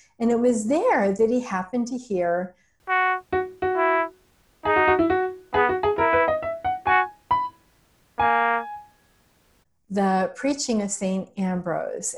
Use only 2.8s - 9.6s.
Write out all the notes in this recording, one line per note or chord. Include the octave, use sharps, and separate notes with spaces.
F#4
F#4
F#4
E4
D#4 G#4
F#4
F#4
E4
F#4
B3 G#4
F#4
G#4
E4 A#4
B4
D#5
E5
F#5
F#4 G#5
B5
A#3 G#5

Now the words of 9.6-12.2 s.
the preaching of St. Ambrose.